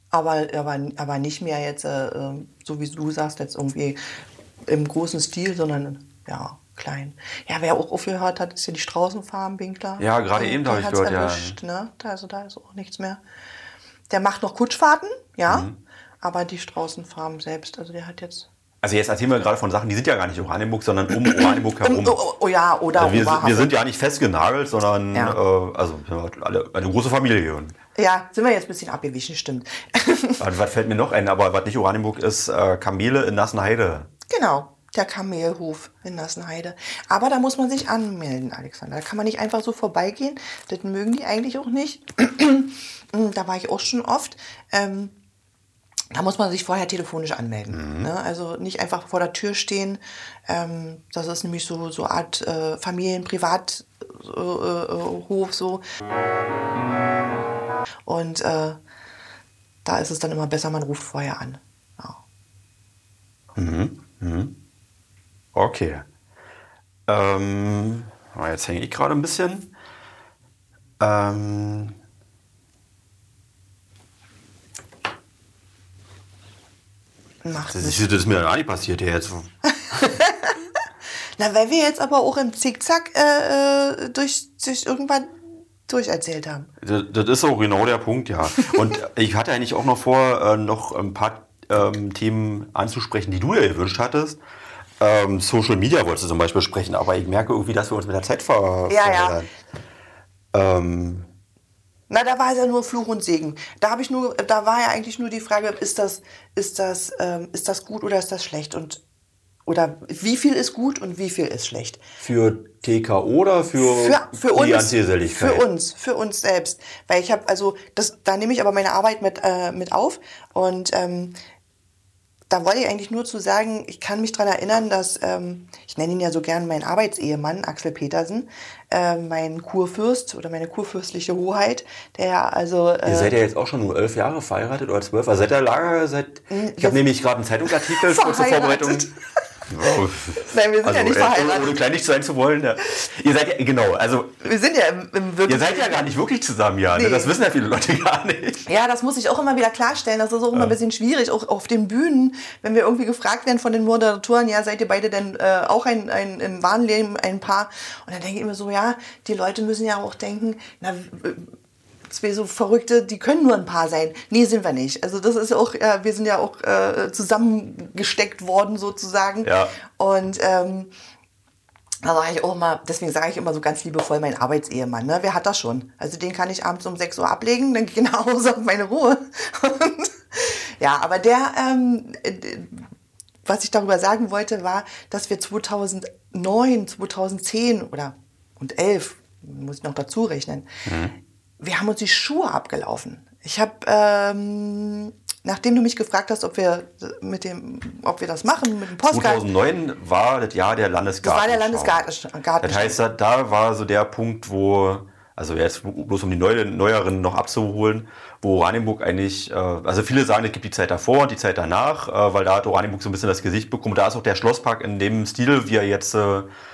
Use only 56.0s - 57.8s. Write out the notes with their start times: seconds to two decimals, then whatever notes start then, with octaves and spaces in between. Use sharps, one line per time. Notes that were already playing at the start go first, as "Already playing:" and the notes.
Already playing: G#2
56.10 A#2 F#4 C#5 E5
56.48 C#3 D#4
56.76 B2
56.89 F#4 C#5 E5
57.28 A#2 G#3
57.67 B3 E4 B4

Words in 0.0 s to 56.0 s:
Aber, aber, aber nicht mehr jetzt, äh, äh, so wie du sagst, jetzt irgendwie im großen Stil, sondern ja, klein. Ja, wer auch aufgehört hat, ist ja die Straußenfarm, Winkler. Ja, gerade eben die hab ich gehört, ja. erwischt, Ne? Da, also da ist auch nichts mehr. Der macht noch Kutschfahrten, ja, Mhm. aber die Straußenfarm selbst, also der hat jetzt. Also jetzt erzählen wir gerade von Sachen, die sind ja gar nicht Oranienburg, sondern um Oranienburg herum. Oh, oh, oh ja, oder Also wir, sind- wir sind ja nicht festgenagelt, sondern Ja. äh, also alle eine große Familie. Ja, sind wir jetzt ein bisschen abgewichen, stimmt. was, was fällt mir noch ein? Aber was nicht Oranienburg ist, äh, Kamele in Nassenheide. Genau, der Kamelhof in Nassenheide. Aber da muss man sich anmelden, Alexander. Da kann man nicht einfach so vorbeigehen. Das mögen die eigentlich auch nicht. da war ich auch schon oft. Ähm, da muss man sich vorher telefonisch anmelden. Ne? Also nicht einfach vor der Tür stehen. Ähm, das ist nämlich so so Art äh, Familien-Privathof äh, äh, so.